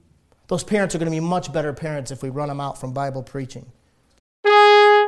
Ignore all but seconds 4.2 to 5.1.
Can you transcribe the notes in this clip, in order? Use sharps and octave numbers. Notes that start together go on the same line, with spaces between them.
G#4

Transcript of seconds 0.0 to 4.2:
Those parents are going to be much better parents if we run them out from Bible preaching.